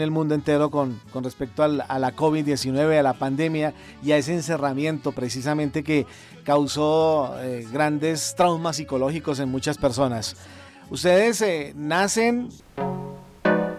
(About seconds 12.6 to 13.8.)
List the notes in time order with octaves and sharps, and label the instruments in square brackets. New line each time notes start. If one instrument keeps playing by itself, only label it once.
[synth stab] C#3 F#3
F3 G#3 D#4 F#4 B4 D5